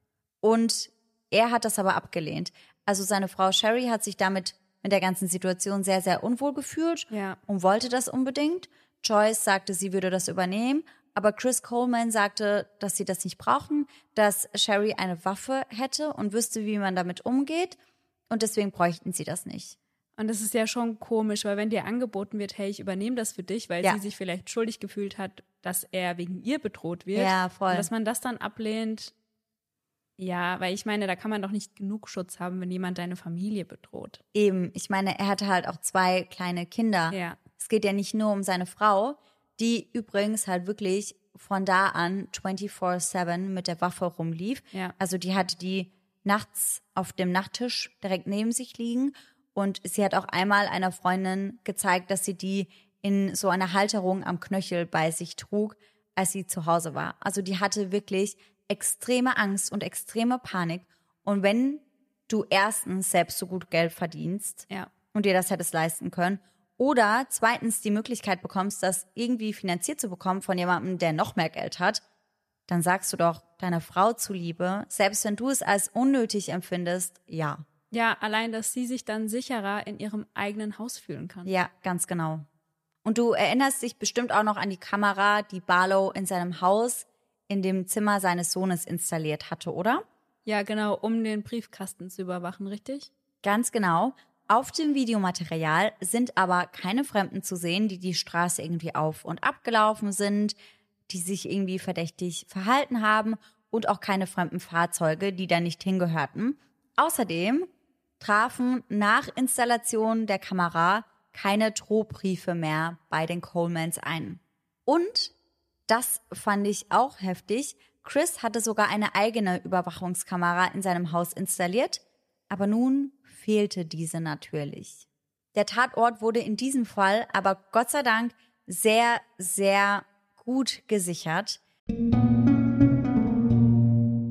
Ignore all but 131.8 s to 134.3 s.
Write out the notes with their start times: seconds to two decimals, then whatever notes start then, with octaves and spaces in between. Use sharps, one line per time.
131.89 A#3
132.12 A#2 B3
132.47 C#4
132.81 B2 C#4
133.04 B3
133.16 A3
133.27 A#3
133.50 A#2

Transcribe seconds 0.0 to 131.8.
Und er hat das aber abgelehnt. Also seine Frau Sherry hat sich damit mit der ganzen Situation sehr, sehr unwohl gefühlt ja. und wollte das unbedingt. Joyce sagte, sie würde das übernehmen, aber Chris Coleman sagte, dass sie das nicht brauchen, dass Sherry eine Waffe hätte und wüsste, wie man damit umgeht und deswegen bräuchten sie das nicht. Und das ist ja schon komisch, weil wenn dir angeboten wird, hey, ich übernehme das für dich, weil ja. sie sich vielleicht schuldig gefühlt hat, dass er wegen ihr bedroht wird. Ja, voll. Und dass man das dann ablehnt, ja, weil ich meine, da kann man doch nicht genug Schutz haben, wenn jemand deine Familie bedroht. Eben, ich meine, er hatte halt auch zwei kleine Kinder. Ja. Es geht ja nicht nur um seine Frau, die übrigens halt wirklich von da an 24-7 mit der Waffe rumlief. Ja. Also die hatte die nachts auf dem Nachttisch direkt neben sich liegen und sie hat auch einmal einer Freundin gezeigt, dass sie die in so einer Halterung am Knöchel bei sich trug, als sie zu Hause war. Also die hatte wirklich extreme Angst und extreme Panik. Und wenn du erstens selbst so gut Geld verdienst ja. und dir das hättest leisten können, oder zweitens die Möglichkeit bekommst, das irgendwie finanziert zu bekommen von jemandem, der noch mehr Geld hat, dann sagst du doch deiner Frau zuliebe, selbst wenn du es als unnötig empfindest, ja. Ja, allein, dass sie sich dann sicherer in ihrem eigenen Haus fühlen kann. Ja, ganz genau. Und du erinnerst dich bestimmt auch noch an die Kamera, die Barlow in seinem Haus in dem Zimmer seines Sohnes installiert hatte, oder? Ja, genau, um den Briefkasten zu überwachen, richtig? Ganz genau. Auf dem Videomaterial sind aber keine Fremden zu sehen, die die Straße irgendwie auf und abgelaufen sind, die sich irgendwie verdächtig verhalten haben und auch keine fremden Fahrzeuge, die da nicht hingehörten. Außerdem trafen nach Installation der Kamera keine Drohbriefe mehr bei den Colemans ein. Und, das fand ich auch heftig, Chris hatte sogar eine eigene Überwachungskamera in seinem Haus installiert, aber nun fehlte diese natürlich. Der Tatort wurde in diesem Fall aber Gott sei Dank sehr, sehr gut gesichert.